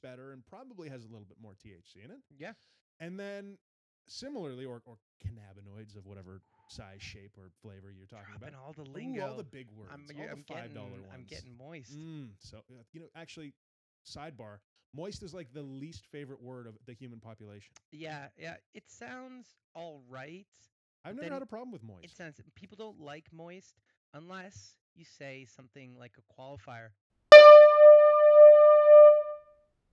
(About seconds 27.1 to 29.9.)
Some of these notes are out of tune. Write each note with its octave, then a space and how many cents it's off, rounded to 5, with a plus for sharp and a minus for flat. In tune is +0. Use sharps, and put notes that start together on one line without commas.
D5 +30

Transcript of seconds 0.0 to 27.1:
better and probably has a little bit more THC in it. Yeah. And then similarly, or, or cannabinoids of whatever size, shape, or flavor you're talking Dropping about. all the Ooh, lingo. all the big words, I'm, all the five dollar getting, ones. I'm getting moist. Mm, so uh, you know, actually, sidebar: moist is like the least favorite word of the human population. Yeah, yeah. It sounds all right. I've never had a problem with moist. It sounds people don't like moist unless you say something like a qualifier.